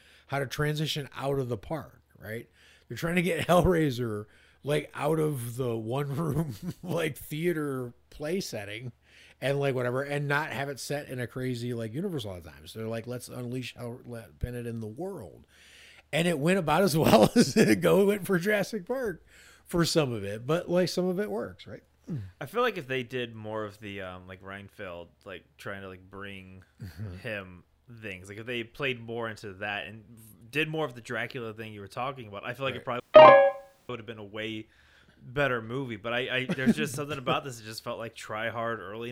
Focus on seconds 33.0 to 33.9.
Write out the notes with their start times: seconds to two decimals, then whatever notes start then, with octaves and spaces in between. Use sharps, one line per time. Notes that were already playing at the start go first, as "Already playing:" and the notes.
33.16 D#5
33.19 A#5
33.22 G5
33.25 C6
33.28 C#5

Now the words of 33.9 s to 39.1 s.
would have been a way better movie. But I, I there's just something about this that just felt like try hard early